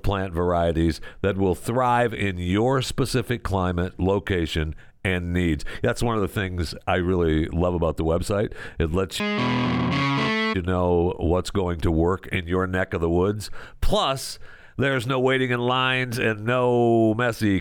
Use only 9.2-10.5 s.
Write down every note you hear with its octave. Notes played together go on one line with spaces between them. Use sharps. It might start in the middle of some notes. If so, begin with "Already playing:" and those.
Already playing: G#3
B2
F2
C#3
A3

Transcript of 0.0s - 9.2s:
plant varieties that will thrive in your specific climate, location, and needs. That's one of the things I really love about the website. It lets